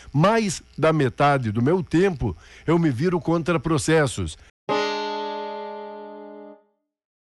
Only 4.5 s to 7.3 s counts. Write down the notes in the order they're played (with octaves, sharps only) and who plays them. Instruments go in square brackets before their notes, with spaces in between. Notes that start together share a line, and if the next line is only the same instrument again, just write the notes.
[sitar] G#3 D4